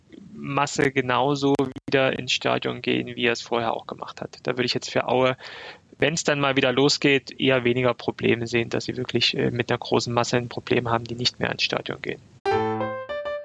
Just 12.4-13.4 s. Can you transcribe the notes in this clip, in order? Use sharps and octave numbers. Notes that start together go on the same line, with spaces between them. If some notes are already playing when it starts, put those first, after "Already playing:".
G4
A2 A4
C5
D5
D5